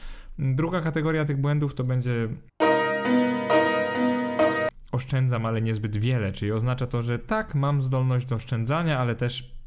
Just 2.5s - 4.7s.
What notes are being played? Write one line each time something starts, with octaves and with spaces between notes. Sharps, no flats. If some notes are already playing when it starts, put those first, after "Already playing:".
D#4 A#4 D#5
B3
D#4 A#4 D#5
B3
D#4 A#4 D#5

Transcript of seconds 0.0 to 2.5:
Druga kategoria tych błędów to będzie